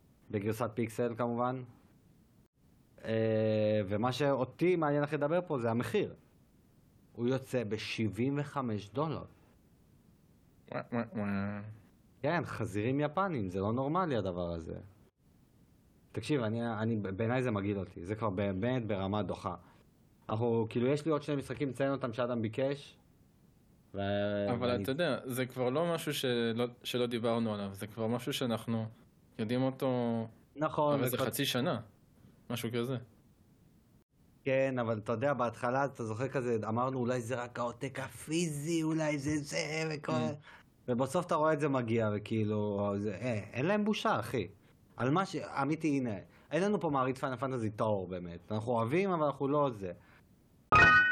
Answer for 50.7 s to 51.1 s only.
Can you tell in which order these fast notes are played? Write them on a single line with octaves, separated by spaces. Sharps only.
D#6 D#7 A#6 F#6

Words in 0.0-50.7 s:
בגרסת פיקסל כמובן. אה, ומה שאותי מעניין לך לדבר פה זה המחיר. הוא יוצא ב-75 דולר. כן, חזירים יפנים, זה לא נורמלי הדבר הזה. תקשיב, אני, אני, בעיניי זה מגעיל אותי, זה כבר באמת ברמה דוחה. אנחנו, כאילו, יש לי עוד שני משחקים לציין אותם שאדם ביקש. ו... אבל ואני- אתה יודע, זה כבר לא משהו שלא, שלא דיברנו עליו, זה כבר משהו שאנחנו יודעים אותו נכון, כבר איזה וכבר- חצי שנה, משהו כזה. כן, אבל אתה יודע, בהתחלה, אתה זוכר כזה, אמרנו אולי זה רק העותק הפיזי, אולי זה זה, וכל... ובסוף אתה רואה את זה מגיע, וכאילו, זה, אה, אין להם בושה, אחי. על מה ש... אמיתי, הנה, אין לנו פה מעריץ פיינל פנטזי טהור, באמת. אנחנו אוהבים, אבל אנחנו לא זה.